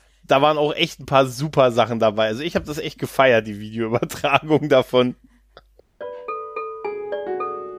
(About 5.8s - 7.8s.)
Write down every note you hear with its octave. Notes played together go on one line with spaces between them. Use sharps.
B4 D5
A4
A4
G#4 G#5
D5
F#4
A4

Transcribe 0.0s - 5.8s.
da waren auch echt ein paar super Sachen dabei. Also ich habe das echt gefeiert, die Videoübertragung davon.